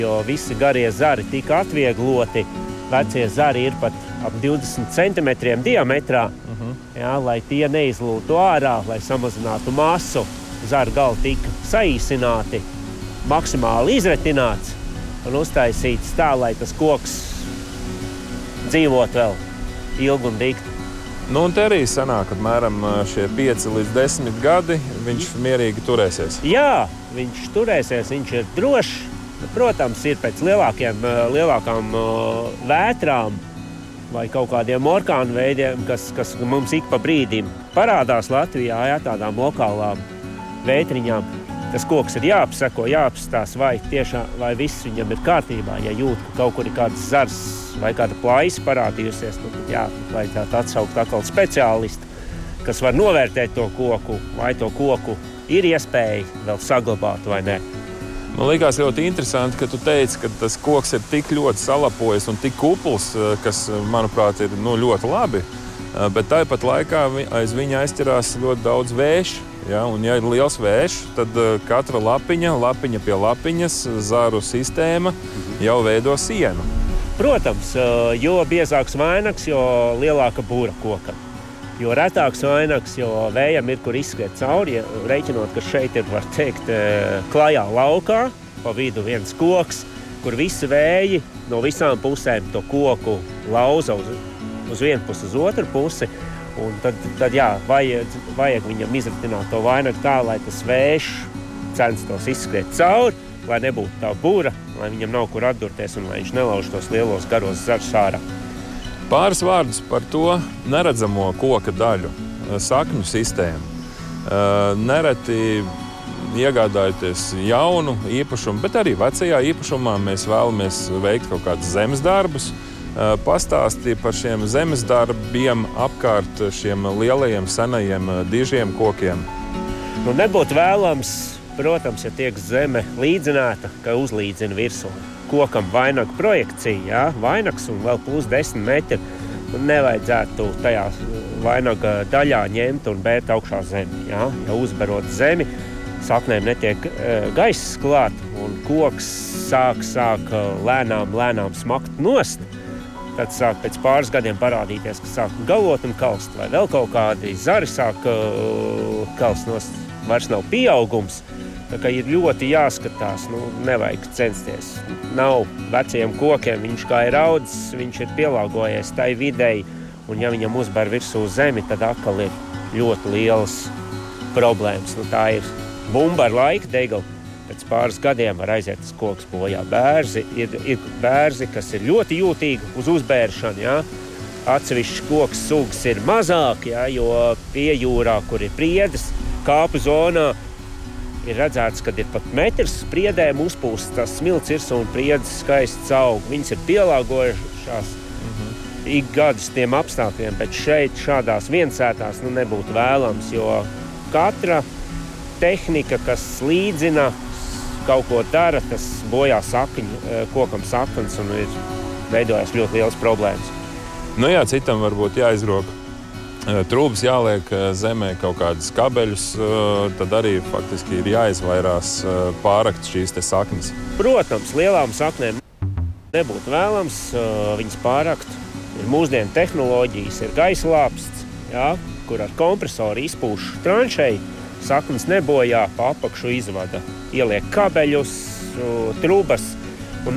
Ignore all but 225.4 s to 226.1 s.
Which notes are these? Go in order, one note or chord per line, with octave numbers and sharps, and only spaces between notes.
G2
F2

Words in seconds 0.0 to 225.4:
jo visi garie zari tika atviegloti. Vecie zari ir pat ap 20 centimetriem diametrā. Uh -huh. jā, lai tie neizlūtu ārā, lai samazinātu masu. Zara gali tika saīsināti, maksimāli izretināts un uztaisīts tā, lai tas koks dzīvot vēl ilgi un dikti. Nu, un te arī sanāk, apmēram šie 5 līdz 10 gadi viņš mierīgi turēsies. Jā, viņš turēsies, viņš ir drošs. Protams, ir pēc lielākiem, lielākām vētrām vai kaut kādiem orkānu veidiem, kas, kas mums ik pa brīdim parādās Latvijā, jā, tādām lokālām vētriņām. Tas koks ir jāapseko, jāapstāsta, vai tiešām vai viss viņam ir kārtībā. Ja jūt, ka kaut kur ir kāds zars vai kāda plaisa parādījusies, nu, tad jā, vajadzētu atsaukt atkal speciālistu, kas var novērtēt to koku, vai to koku ir iespēja vēl saglabāt vai nē. Man liekas ļoti interesanti, ka tu teici, ka tas koks ir tik ļoti salapojis un tik kupls, eh, kas, manuprāt, ir nu, ļoti labi. Eh, bet tāpat laikā aiz viņa aizķerās ļoti daudz vēju. Ja, un, ja ir liels vējš, tad eh, katra lapiņa, lapiņa pie lapiņas, zaru sistēma jau veido sienu. Protams, jo biezāks vainags, jo lielāka būra kokam. Jo retāks vainags, jo vējam ir kur izskriet cauri. Ja, reiķinot, ka šeit ir teikt, e, klajā laukā, pa vidu viens koks, kur visi vēji no visām pusēm to koku lauza uz, uz vienu pusi, uz otru pusi. Un tad, tad jā, vajag, vajag viņam izritināt to vainagu tā, lai tas vējš censtos izskriet cauri, lai nebūtu tā būra, lai viņam nav kur atdurties un lai viņš nelauž tos lielos garos zarus ārā. Pāris vārdus par to neredzamo koka daļu, sakņu sistēmu. Nereti iegādājoties jaunu īpašumu, bet arī vecajā īpašumā mēs vēlamies veikt kaut kādus zemes darbus. Pastāstīja par šiem zemes darbiem apkārt šiem lielajiem, senajiem, dižiem kokiem. Nu, nebūtu vēlams, protams, ja tiek zeme līdzināta, ka uzlīdzina virsū. Kokam vainaga projekcija, jā, vainags un vēl plus 10 metri. Nevajadzētu tajā vainaga daļā ņemt un bērt augšā zemi. Jā. Ja uzbarot zemi, saknēm netiek uh, gaiss klāt, un koks sāk, sāk lēnām, lēnām smakt nost. Tad sāk pēc pāris gadiem parādīties, ka sāk galvot un kalst, vai vēl kaut kādi zari sāk uh, kalst nost. Vairs nav pieaugums. Tā kā ir ļoti jāskatās, nu, nevajag censties. Nav veciem kokiem, viņš kā ir audzis, viņš ir pielāgojies tai videi, un ja viņam uzbēr virsū zemi, tad atkal ir ļoti liels problēmas. Nu, tā ir bumba ar laika deglu. Pēc pāris gadiem var aiziet tas koks bojā. Bērzi ir, ir bērzi, kas ir ļoti jūtīgi uz uzbēršanu. Ja? Atsevišķas koks sugas ir mazāk, ja? jo pie jūrā, kur ir priedes, kāpu zonā, ir redzēts, ka ir pat metrs spriedēm uzpūsts, tas smilts ir un priedes skaists aug. Viņas ir pielāgojušās mm -hmm. ik gadus tiem apstākļiem, bet šeit, šādās viensētās, nu, nebūtu vēlams, jo katra tehnika, kas līdzina kaut ko dara, tas bojā sakņu, eh, kokam saknes un ir veidojas ļoti liels problēmas. Nu jā, citam varbūt jāizrok. Eh, trūks jāliek eh, zemē kaut kādus kabeļus, tad arī faktiski ir jāizvairās pārakt šīs saknes. Protams, lielām saknēm